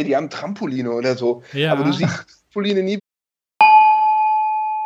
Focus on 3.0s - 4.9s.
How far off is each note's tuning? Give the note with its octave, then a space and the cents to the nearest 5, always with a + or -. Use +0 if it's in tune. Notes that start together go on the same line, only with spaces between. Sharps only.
A5 -35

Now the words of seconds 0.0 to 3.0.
die haben Trampoline oder so. Ja. Aber du siehst Trampoline nie,